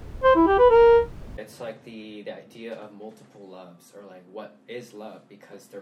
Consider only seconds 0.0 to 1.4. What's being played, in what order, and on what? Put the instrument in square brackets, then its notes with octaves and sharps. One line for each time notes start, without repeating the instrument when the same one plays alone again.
[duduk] C5
E4
G4
B4
A#4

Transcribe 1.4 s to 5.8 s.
It's like the the idea of multiple loves, or like what is love, because their